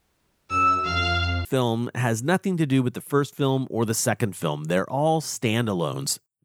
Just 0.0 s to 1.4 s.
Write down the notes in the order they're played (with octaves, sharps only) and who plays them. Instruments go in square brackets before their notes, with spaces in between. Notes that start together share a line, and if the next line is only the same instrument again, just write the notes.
[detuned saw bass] F#2 [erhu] E6
[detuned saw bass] F2 [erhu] F5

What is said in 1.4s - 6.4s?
film has nothing to do with the first film or the second film. They're all standalones.